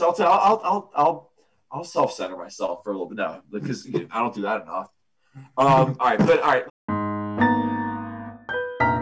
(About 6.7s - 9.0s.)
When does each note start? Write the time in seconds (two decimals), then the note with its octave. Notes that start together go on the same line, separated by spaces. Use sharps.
6.88 G#2
7.37 G#1 A#3 B3 A#5 A6
8.49 B4 G6
8.80 F1 A#1 A#5 F6 B6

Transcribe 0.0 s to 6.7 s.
So I'll tell. I'll I'll I'll I'll self center myself for a little bit. now because I don't do that enough. Um, all right, but all right.